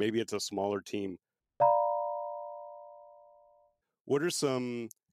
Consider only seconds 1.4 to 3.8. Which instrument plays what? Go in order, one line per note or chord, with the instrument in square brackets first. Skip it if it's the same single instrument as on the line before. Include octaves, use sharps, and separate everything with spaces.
[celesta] D5 F5 A#5 B5